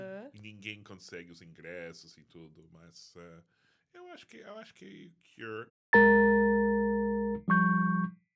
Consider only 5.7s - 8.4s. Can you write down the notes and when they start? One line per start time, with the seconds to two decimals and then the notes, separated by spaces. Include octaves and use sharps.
5.93 B1 G#3 A#4 A#5 A6
7.48 F3 G3 C#6 G6